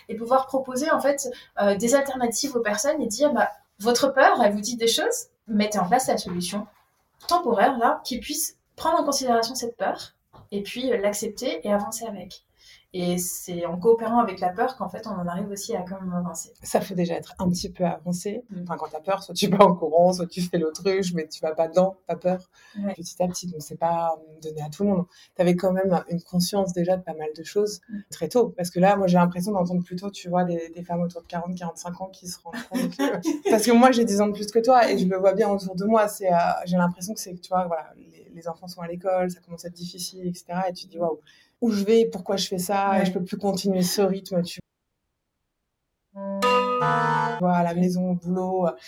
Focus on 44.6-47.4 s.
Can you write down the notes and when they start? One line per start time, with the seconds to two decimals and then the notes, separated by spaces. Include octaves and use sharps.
46.15 G3
46.42 B3
46.81 D#3 A#3 A4 B4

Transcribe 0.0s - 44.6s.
et pouvoir proposer en fait euh, des alternatives aux personnes et dire bah, votre peur, elle vous dit des choses, mettez en place la solution temporaire là qui puisse prendre en considération cette peur et puis l'accepter et avancer avec. Et c'est en coopérant avec la peur qu'en fait on en arrive aussi à quand même avancer. Ça faut déjà être un petit peu avancé. Mm. Enfin, quand t'as peur, soit tu vas en courant, soit tu fais l'autruche, mais tu vas pas dedans, t'as peur petit à petit. Donc c'est pas donné à tout le monde. T'avais quand même une conscience déjà de pas mal de choses mm. très tôt. Parce que là, moi j'ai l'impression d'entendre plutôt, tu vois, des, des, femmes autour de 40, 45 ans qui se rendent compte que... Parce que moi j'ai 10 ans de plus que toi et je le vois bien autour de moi. C'est, euh, j'ai l'impression que c'est, tu vois, voilà, les, les enfants sont à l'école, ça commence à être difficile, etc. Et tu dis, waouh où je vais, pourquoi je fais ça, et je peux plus continuer ce rythme, tu